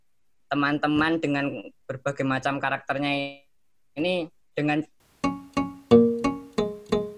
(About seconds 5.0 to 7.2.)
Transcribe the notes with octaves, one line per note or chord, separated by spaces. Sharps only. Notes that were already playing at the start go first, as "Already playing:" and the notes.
C#4
C#4
A#2
C#4
G#3
G#3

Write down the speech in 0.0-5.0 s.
teman-teman dengan berbagai macam karakternya ini dengan